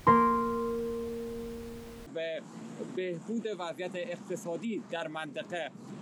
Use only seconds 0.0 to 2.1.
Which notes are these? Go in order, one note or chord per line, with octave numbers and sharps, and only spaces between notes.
A#3 A#4 C6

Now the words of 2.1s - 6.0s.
به بهبود وضعیت اقتصادی در منطقه